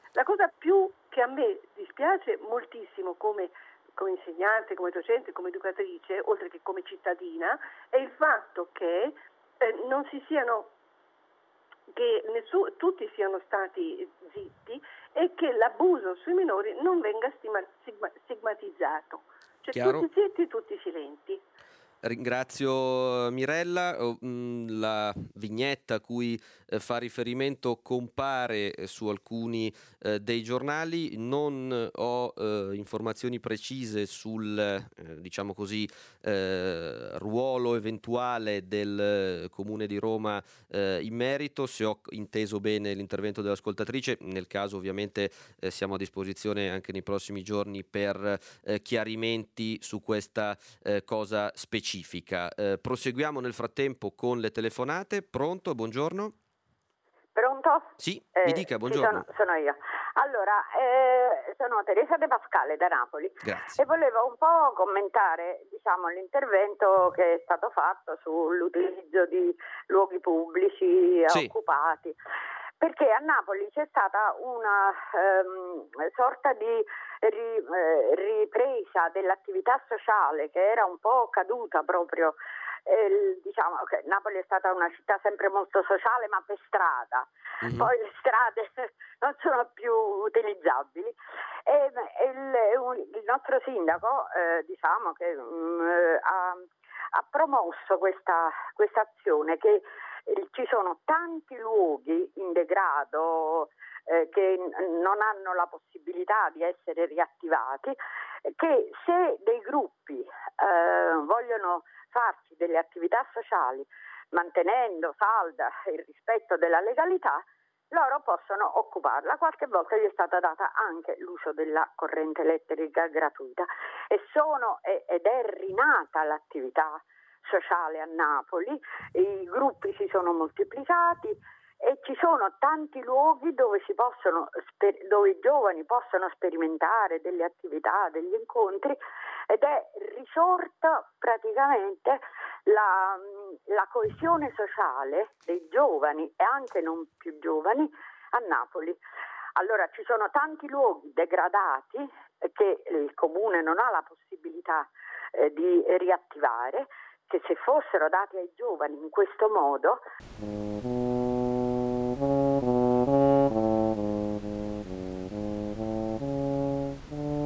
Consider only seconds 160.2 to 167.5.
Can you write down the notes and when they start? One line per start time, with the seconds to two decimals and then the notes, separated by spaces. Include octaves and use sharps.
160.39 G#2
160.82 B2
162.17 C#3
162.62 B2
163.07 C#3
163.51 A2
163.95 G#2
164.41 G#2
164.85 F#2
165.31 G#2
165.75 A2
166.19 C#3
167.10 D3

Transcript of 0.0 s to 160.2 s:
La cosa più che a me dispiace moltissimo come come insegnante, come docente, come educatrice, oltre che come cittadina, è il fatto che eh, non si siano che nessuno, tutti siano stati zitti e che l'abuso sui minori non venga stigma, stigmatizzato. Cioè Chiaro. tutti zitti, tutti silenti. Ringrazio Mirella, oh, la vignetta a cui eh, fa riferimento compare eh, su alcuni eh, dei giornali, non ho informazioni precise sul diciamo così, ruolo eventuale del Comune di Roma in merito, se ho inteso bene l'intervento dell'ascoltatrice, nel caso ovviamente siamo a disposizione anche nei prossimi giorni per chiarimenti su questa cosa specifica specifica. Eh, proseguiamo nel frattempo con le telefonate. Pronto? Buongiorno. Pronto? Sì, mi dica, buongiorno. Sì, sono, sono, io. Allora, eh, sono Teresa De Pascale da Napoli Grazie. e volevo un po' commentare diciamo, l'intervento che è stato fatto sull'utilizzo di luoghi pubblici Sì. occupati. Perché a Napoli c'è stata una ehm, sorta di ri- eh, ripresa dell'attività sociale che era un po' caduta proprio. eh, diciamo che Napoli è stata una città sempre molto sociale ma per strada, Mhm. poi le strade non sono più utilizzabili e, e il, il nostro sindaco eh, diciamo che mm, eh, ha, ha promosso questa questa azione che ci sono tanti luoghi in degrado eh, che non hanno la possibilità di essere riattivati, che se dei gruppi eh, vogliono farci delle attività sociali mantenendo salda il rispetto della legalità, loro possono occuparla. Qualche volta gli è stata data anche l'uso della corrente elettrica gratuita e sono, ed è rinata l'attività sociale a Napoli, i gruppi si sono moltiplicati e ci sono tanti luoghi dove, possono, dove i giovani possono sperimentare delle attività, degli incontri ed è risorta praticamente la, la coesione sociale dei giovani e anche non più giovani a Napoli. Allora ci sono tanti luoghi degradati che il comune non ha la possibilità eh, di riattivare, che se fossero dati ai giovani in questo modo